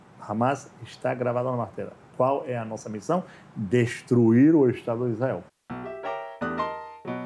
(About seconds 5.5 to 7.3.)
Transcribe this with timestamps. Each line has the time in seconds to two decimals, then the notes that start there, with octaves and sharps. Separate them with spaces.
5.70 B1
5.83 G4 E5
6.03 A#4 C#5 E5 G5 A#5 D6
6.41 E2 A3 D4 G4 D#6 F#6
6.57 A#4 D#5 A5 C6
7.05 B2 F#3